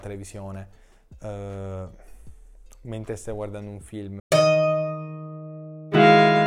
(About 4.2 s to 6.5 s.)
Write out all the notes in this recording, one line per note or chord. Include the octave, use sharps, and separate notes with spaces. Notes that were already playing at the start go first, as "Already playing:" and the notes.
D#3 D#5
D#3 G#3 E4 F#4 F5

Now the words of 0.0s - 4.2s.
televisione, uh, mentre stai guardando un film,